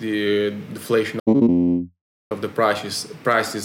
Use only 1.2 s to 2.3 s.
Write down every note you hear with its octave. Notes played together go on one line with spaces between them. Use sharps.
A2
C#3
A#2
F2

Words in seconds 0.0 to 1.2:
the deflation